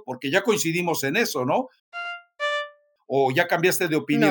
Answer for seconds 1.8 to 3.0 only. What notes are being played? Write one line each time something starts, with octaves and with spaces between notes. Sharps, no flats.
F5
D5